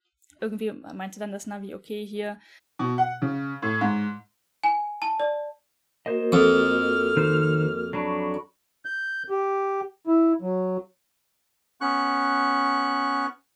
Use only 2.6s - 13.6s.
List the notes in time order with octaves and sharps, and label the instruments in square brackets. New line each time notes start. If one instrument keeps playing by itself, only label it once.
[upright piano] B2
F#5
C#3
A2
G#2
[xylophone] G#5
A5
D5
[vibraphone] A#3 F#4 A#4 [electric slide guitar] C5 D#5
[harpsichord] F2 [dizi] F6
[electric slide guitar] D#3 D#4 C5
[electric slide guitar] F#3 D4 [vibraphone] B5 C#6
[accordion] G6
G4
E4
F#3
[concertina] B3 C#4 C#6 F#6